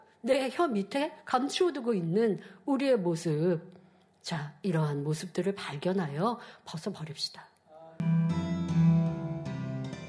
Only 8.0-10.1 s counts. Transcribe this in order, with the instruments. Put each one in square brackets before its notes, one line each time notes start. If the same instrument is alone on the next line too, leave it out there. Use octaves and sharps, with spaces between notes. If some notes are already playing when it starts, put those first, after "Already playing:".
Already playing: [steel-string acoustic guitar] E3 G3
F2 E4 E5
E3 G3
D2
C3 G3
C5
D5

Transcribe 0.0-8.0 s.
내 혀 밑에 감추어두고 있는 우리의 모습. 자, 이러한 모습들을 발견하여 벗어버립시다.